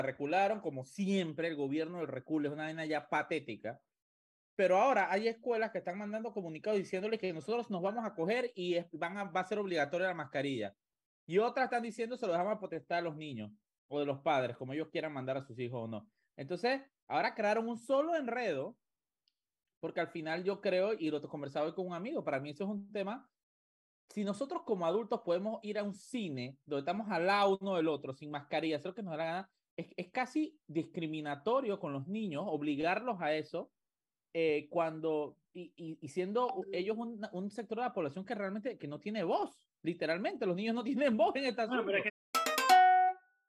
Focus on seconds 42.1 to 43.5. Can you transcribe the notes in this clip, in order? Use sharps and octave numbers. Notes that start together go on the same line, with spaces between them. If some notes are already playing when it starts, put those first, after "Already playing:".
E5
D#5
C5
F#4